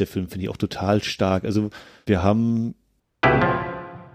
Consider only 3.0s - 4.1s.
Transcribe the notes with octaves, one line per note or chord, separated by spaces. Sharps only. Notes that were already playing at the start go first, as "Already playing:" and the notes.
C#2 B2 E4 G4 B4
F3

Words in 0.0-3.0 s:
der Film, finde ich auch total stark. Also wir haben